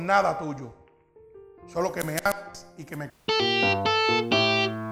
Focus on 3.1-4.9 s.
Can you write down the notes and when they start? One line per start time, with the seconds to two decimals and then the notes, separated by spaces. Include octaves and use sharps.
3.29 A4
3.39 A#2 G4
3.63 G2
3.86 A4
4.08 A#2
4.32 A2 G4